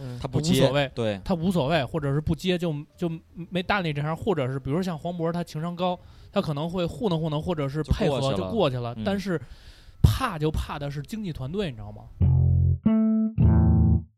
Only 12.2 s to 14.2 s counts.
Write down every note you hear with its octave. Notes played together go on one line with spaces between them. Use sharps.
F1
A3
D1 E2 A2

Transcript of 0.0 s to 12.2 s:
他不接，所谓对，他无所谓，或者是不接就就没搭理这行，或者是比如像黄渤，他情商高，他可能会糊弄糊弄，或者是配合就过去了。嗯。但是怕就怕的是经纪团队，你知道吗？